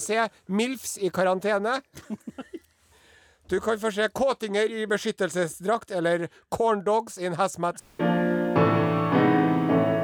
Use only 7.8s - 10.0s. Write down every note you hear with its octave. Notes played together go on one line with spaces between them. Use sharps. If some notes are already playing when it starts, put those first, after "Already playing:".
F3 A#3 D4
A2 E3 A3 D4
C3 E3 G#3 B3 D#4
A2 E3 A3 C#4 E4